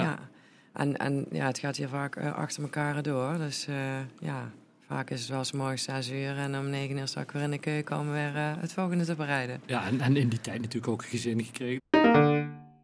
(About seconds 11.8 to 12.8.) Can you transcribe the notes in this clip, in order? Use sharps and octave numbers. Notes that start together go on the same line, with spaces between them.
D#4
A#3
D3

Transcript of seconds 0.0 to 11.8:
Ja. En, en ja, het gaat hier vaak eh, achter elkaar door. Dus ja, vaak is het wel eens morgens zes uur. En om negen uur sta ik weer in de keuken om weer eh, het volgende te bereiden. ja en, en in die tijd natuurlijk ook een gezin gekregen.